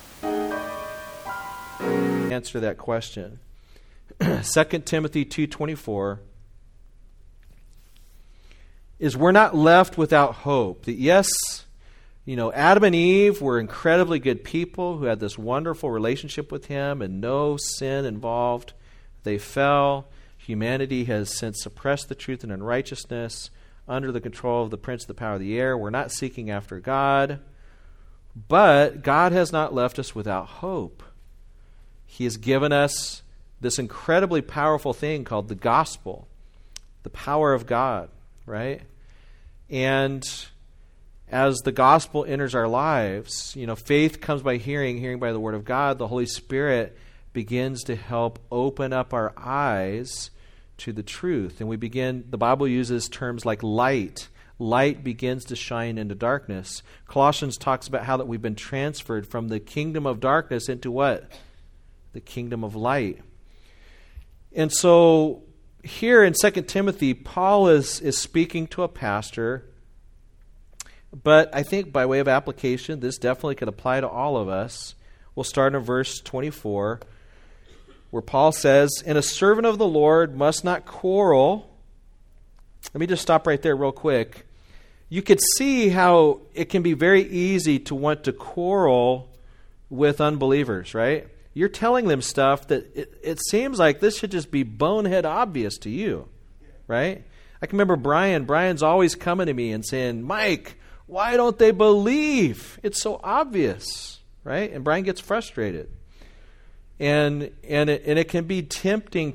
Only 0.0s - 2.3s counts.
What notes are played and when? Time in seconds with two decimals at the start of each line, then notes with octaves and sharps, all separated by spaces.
0.23 A3 D#4 G#4 D#5 F#5 G5
0.51 D5 D#5 B5 C#6 D6 G6
1.26 G5 B5 C6 F6
1.80 B2 F#3 G#3 C#4 F#4 A#4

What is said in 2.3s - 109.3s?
answer to that question. 2 Timothy 2:24 is we're not left without hope. That yes, you know, Adam and Eve were incredibly good people who had this wonderful relationship with him and no sin involved. They fell. Humanity has since suppressed the truth and unrighteousness under the control of the prince of the power of the air. We're not seeking after God. But God has not left us without hope. He has given us this incredibly powerful thing called the gospel, the power of God, right? And as the gospel enters our lives, you know, faith comes by hearing, hearing by the word of God. The Holy Spirit begins to help open up our eyes to the truth. And we begin, the Bible uses terms like light. Light begins to shine into darkness. Colossians talks about how that we've been transferred from the kingdom of darkness into what? The kingdom of light. And so here in 2 Timothy, Paul is, is speaking to a pastor, but I think by way of application, this definitely could apply to all of us. We'll start in verse 24, where Paul says, And a servant of the Lord must not quarrel. Let me just stop right there, real quick. You could see how it can be very easy to want to quarrel with unbelievers, right? You're telling them stuff that it, it seems like this should just be bonehead obvious to you, right? I can remember Brian. Brian's always coming to me and saying, Mike, why don't they believe? It's so obvious, right? And Brian gets frustrated. And, and, it, and it can be tempting